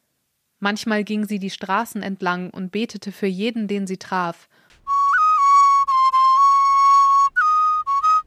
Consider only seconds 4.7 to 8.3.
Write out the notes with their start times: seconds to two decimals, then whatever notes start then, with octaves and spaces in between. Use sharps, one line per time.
4.88 C#6
5.13 F#6
5.18 D#6
5.38 C#6
5.88 C#6
5.92 C6
6.13 C6
6.37 C#6
7.36 F#6
7.41 D#6
7.87 C#6
8.03 D#6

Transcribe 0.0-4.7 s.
Manchmal ging sie die Straßen entlang und betete für jeden, den sie traf,